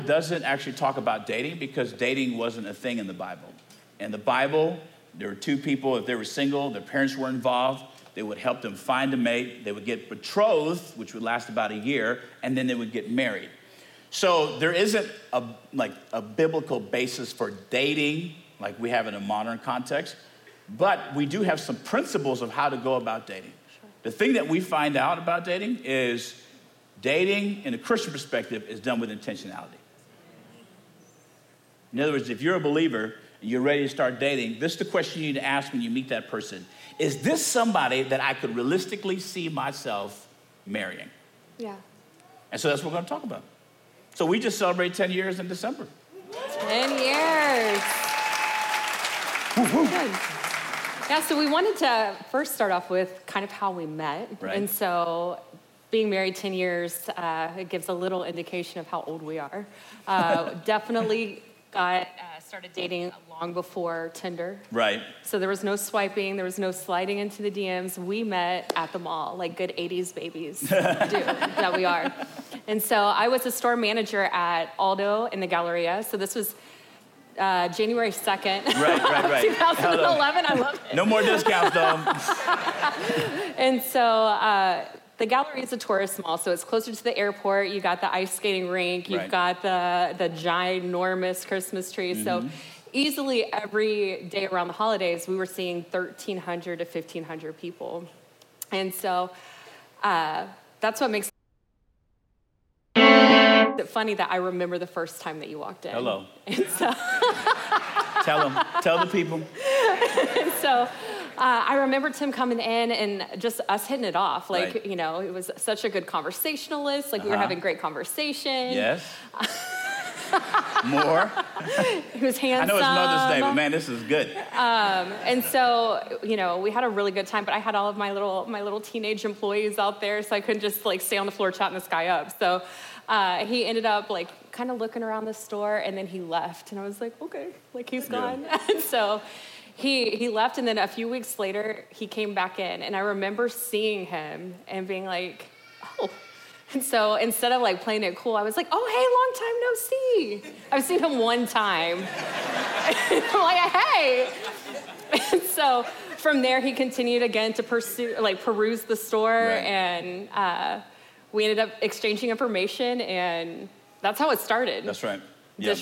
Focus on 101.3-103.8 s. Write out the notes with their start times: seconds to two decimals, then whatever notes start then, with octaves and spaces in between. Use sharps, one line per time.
102.97 A3 C4 C#4
103.30 A3